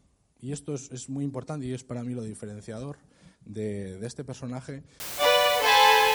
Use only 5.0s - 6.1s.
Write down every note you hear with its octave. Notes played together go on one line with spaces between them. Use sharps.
B4 D5 F#5
A4 C5 G#5 A5 B5